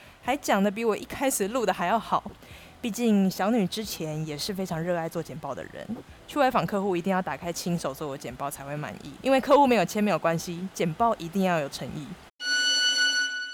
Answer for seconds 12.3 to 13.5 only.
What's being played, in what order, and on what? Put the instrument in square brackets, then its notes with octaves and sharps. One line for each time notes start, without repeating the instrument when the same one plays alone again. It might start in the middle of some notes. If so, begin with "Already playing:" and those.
[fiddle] F#6